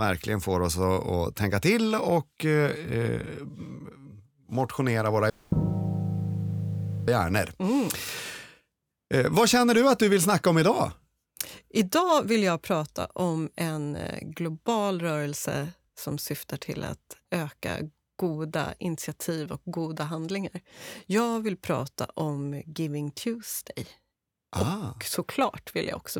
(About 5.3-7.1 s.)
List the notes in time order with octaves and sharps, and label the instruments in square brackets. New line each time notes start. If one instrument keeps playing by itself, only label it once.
[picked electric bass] G#2 D#3 F#3